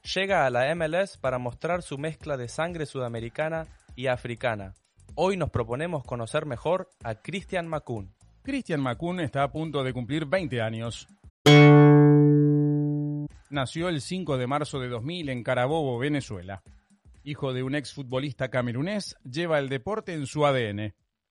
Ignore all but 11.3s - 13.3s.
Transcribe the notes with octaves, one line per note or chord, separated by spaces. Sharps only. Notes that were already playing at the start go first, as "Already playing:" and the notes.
D3 C#6